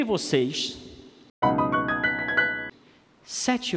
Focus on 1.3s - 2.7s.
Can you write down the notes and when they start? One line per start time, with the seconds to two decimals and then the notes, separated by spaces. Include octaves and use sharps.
1.42 C#2 B2 F#3 D#4 F#5 B5
1.58 B5 D#6
1.72 C#6 F#6
1.88 D#6 G#6
2.03 F#6 B6
2.19 B6
2.28 G#6
2.37 F#6 B6